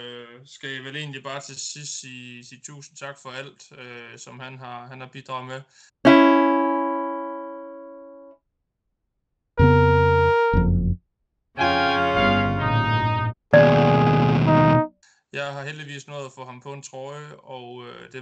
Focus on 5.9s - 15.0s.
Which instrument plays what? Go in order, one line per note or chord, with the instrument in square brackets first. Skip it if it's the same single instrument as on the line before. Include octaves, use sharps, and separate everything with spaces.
[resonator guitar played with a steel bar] C#4 E4
[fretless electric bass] F2 C#3 B3 [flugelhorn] A#4
[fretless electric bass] F#1 F2
[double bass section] F2 [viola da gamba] C#3 C#4 F4 [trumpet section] G5 G#5
[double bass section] G1 [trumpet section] F5
[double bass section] A1 G2 A#2 [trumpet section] D#4
[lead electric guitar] D#2 B2 [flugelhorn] G#4 [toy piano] D5
[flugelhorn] D#4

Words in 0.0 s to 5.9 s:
øh, skal vel egentlig bare til sidst sige, sige tusind tak for alt, øh, som han har, han har bidraget med.